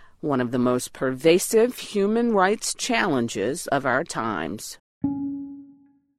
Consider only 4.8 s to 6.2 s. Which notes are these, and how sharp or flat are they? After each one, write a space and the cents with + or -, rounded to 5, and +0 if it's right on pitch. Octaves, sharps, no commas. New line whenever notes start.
C#4 +15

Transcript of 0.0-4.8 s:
one of the most pervasive human rights challenges of our times.